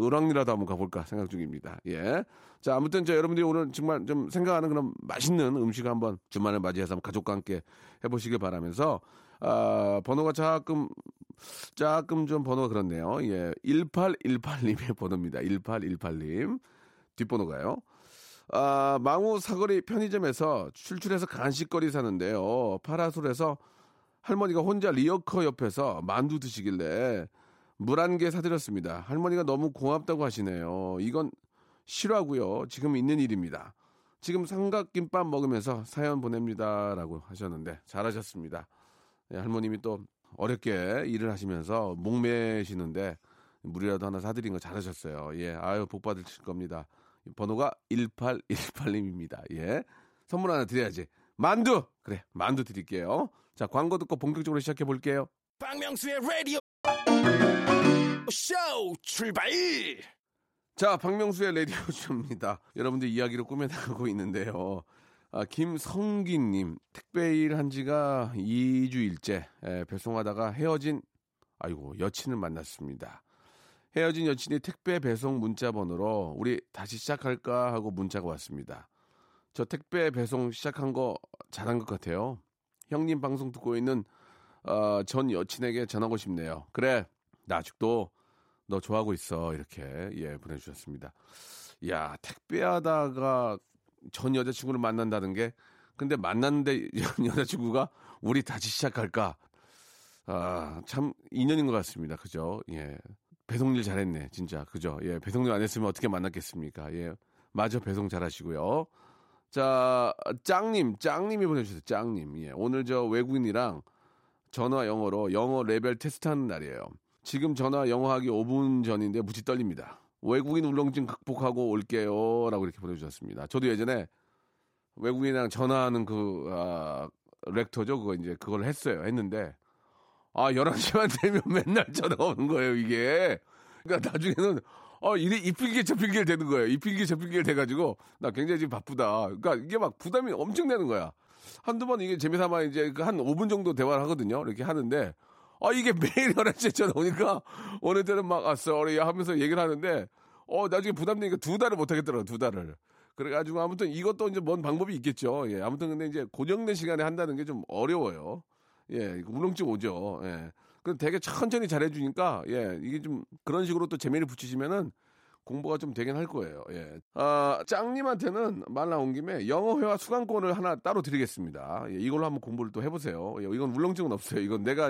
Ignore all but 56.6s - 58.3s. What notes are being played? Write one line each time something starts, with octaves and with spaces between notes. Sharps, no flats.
D5 G#5
A#3 D4 A#4
B2 E3 F3 D5 D#5 G#6
F#3 A3 C4 D#4 F4 D5
A#1 C#4 F#4 C#6 D#7
D3 F#3 B3 D4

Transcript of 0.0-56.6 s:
을왕리라도 한번 가볼까 생각 중입니다. 예. 자, 아무튼 저 여러분들이 오늘 정말 좀 생각하는 그런 맛있는 음식 한번 주말을 맞이해서 한번 가족과 함께 해보시길 바라면서, 아, 번호가 조금, 조금 좀 번호가 그렇네요. 예. 1818님의 번호입니다. 1818님. 뒷번호가요. 아, 망우 사거리 편의점에서 출출해서 간식거리 사는데요. 파라솔에서 할머니가 혼자 리어커 옆에서 만두 드시길래 물한개 사드렸습니다. 할머니가 너무 고맙다고 하시네요. 이건 실화고요. 지금 있는 일입니다. 지금 삼각김밥 먹으면서 사연 보냅니다라고 하셨는데 잘하셨습니다. 예, 할머님이 또 어렵게 일을 하시면서 목매시는데 물이라도 하나 사드린 거 잘하셨어요. 예, 아유 복 받으실 겁니다. 번호가 1818님입니다. 예, 선물 하나 드려야지. 만두 그래 만두 드릴게요. 자 광고 듣고 본격적으로 시작해 볼게요. 박명수의 Radio